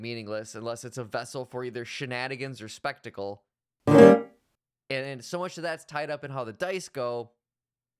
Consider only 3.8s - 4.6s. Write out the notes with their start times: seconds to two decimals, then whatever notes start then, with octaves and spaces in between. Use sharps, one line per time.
3.87 D3
3.91 D#3
3.94 C#4
3.98 A#3
4.02 G3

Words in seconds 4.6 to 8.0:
And, and so much of that's tied up in how the dice go.